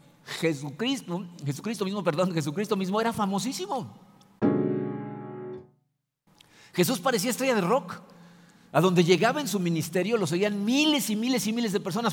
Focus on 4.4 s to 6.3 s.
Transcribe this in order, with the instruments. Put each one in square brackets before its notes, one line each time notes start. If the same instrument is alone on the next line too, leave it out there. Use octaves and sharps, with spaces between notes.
[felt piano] B2 D3 F3 F#3 G#3 C#4